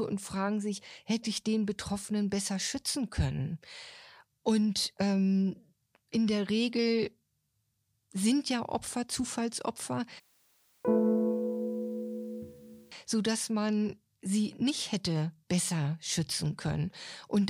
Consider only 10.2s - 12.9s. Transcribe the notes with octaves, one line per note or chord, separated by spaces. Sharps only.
A3 F4 B4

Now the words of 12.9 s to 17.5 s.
so dass man sie nicht hätte besser schützen können. Und